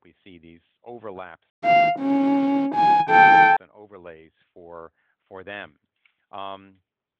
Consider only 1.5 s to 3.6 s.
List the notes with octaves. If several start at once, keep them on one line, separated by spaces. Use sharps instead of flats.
F5
C#4
G#5
A4 G5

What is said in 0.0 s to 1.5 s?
we see these overlaps